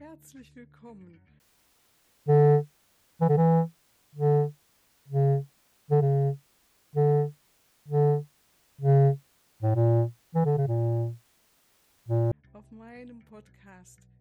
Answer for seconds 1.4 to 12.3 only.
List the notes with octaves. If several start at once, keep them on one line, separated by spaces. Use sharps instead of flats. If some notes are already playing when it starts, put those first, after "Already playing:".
D3
E3
D3
E3
D3
C#3
D3
C#3
D3
D3
C#3
A2
A#2
E3
D3
C#3
A#2
A#2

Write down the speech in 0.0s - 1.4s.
Herzlich willkommen